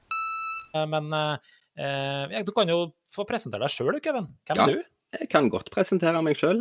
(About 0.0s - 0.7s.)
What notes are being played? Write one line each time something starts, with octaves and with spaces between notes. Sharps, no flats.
E6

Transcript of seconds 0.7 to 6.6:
Men du kan jo få presentere deg sjøl, Kevin. Hvem ja. er du? Jeg kan godt presentere meg sjøl.